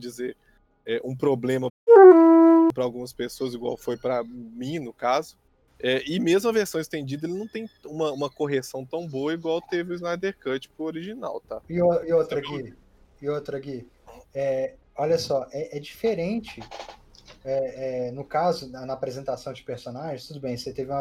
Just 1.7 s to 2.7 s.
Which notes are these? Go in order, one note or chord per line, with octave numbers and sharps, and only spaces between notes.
A#4
G4
F#4
E4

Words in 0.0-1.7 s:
dizer, é, um problema